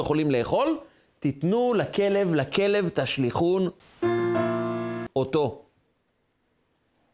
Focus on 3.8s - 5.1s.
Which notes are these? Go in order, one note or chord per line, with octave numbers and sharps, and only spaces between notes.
A#2 F4
F3
A#2 E4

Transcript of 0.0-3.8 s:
יכולים לאכול, תיתנו לכלב, לכלב תשליכון